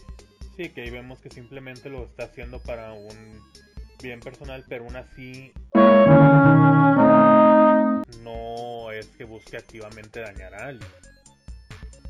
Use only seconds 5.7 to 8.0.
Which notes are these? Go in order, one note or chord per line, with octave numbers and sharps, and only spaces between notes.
G#3 A#3 E4 C#5
D3 D#3 C#4
B2 D#3 D#4
A3 C4 D#4